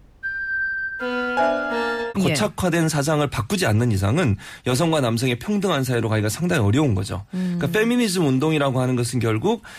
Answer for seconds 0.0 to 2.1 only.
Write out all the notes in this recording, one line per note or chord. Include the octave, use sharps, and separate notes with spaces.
G6
B3 F6
D4 C5 E5 G#5
A#3 A5